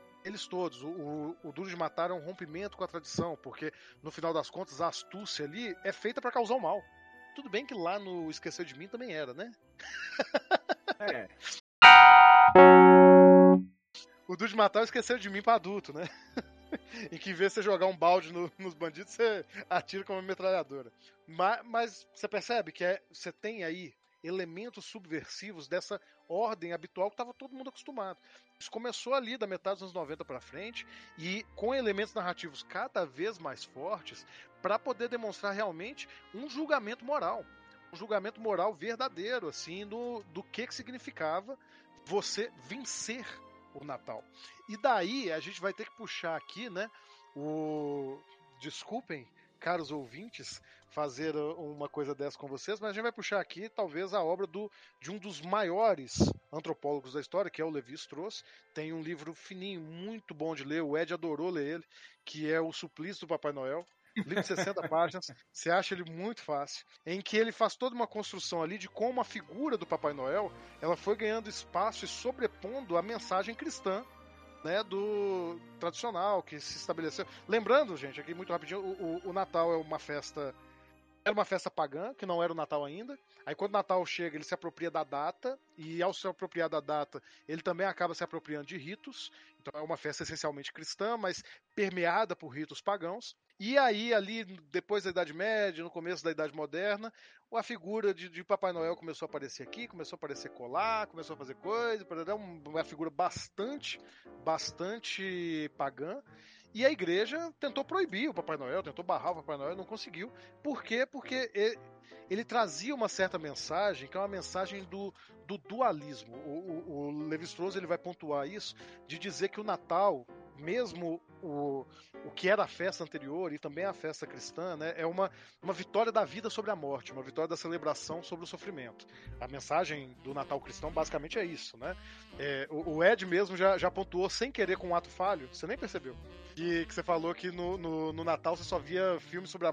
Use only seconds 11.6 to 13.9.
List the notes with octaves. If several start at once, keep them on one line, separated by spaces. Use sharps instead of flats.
F#5 G5 A#5 B5 D#6 F6
F#3 C#4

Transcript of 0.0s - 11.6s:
eles todos. O, o, o, Duro de Matar é um rompimento com a tradição, porque no final das contas a astúcia ali é feita para causar o mal. Tudo bem que lá no Esqueceu de Mim também era, né? É.